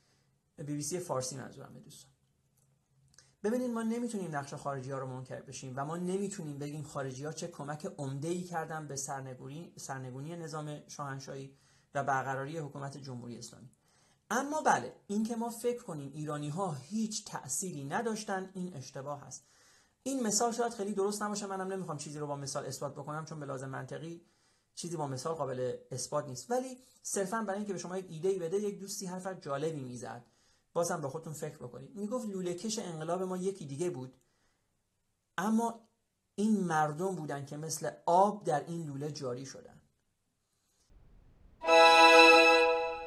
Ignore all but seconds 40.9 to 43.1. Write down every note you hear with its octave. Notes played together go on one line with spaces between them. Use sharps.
E4 B4 G#5 E6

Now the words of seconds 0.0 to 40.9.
بی بی سی فارسی منظورم دوستان. ببینید ما نمی‌تونیم نقش خارجی ها رو منکر بشیم و ما نمی‌تونیم بگیم خارجی ها چه کمک عمده ای کردن به سرنگونی, سرنگونی نظام شاهنشاهی و برقراری حکومت جمهوری اسلامی. اما بله اینکه ما فکر کنیم ایرانی ها هیچ تأثیری نداشتن این اشتباه هست. این مثال شاید خیلی درست نباشه منم نمی‌خوام چیزی رو با مثال اثبات بکنم چون به لازم منطقی چیزی با مثال قابل اثبات نیست. ولی صرفا برای اینکه به شما یک ایده بده یک دوستی حرف جالبی می‌زد. بازم به خودتون فکر بکنید. می‌گفت لوله کش انقلاب ما یکی دیگه بود. اما این مردم بودن که مثل آب در این لوله جاری شدن.